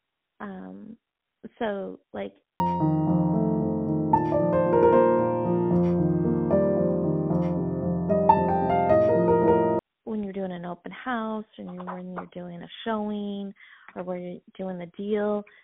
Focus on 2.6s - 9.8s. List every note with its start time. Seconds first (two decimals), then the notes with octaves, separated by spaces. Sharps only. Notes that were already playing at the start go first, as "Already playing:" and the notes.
Already playing: F2 A#5
2.80 D#3
3.07 F2
3.33 A3
3.60 F2
3.86 D#3
4.13 A#2 A5
4.32 D5
4.39 F3
4.53 C5
4.66 A#2
4.73 A#4
4.83 A#4
4.91 A#3 C5
5.19 A#2
5.45 F3
5.71 F2
5.98 D#3
6.25 A#3
6.51 G3 D5
6.77 F2
7.03 D#3
7.30 F2
7.57 C3
7.83 F2
8.09 G3 D#5
8.29 A5
8.36 F2
8.48 G5
8.62 C3
8.70 F5
8.89 A2 D#5
9.09 A#4
9.15 F3
9.28 A#4
9.41 A2
9.48 A#4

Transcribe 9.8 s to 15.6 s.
when you're doing an open house and you're, when you're doing a showing or when you're doing the deal,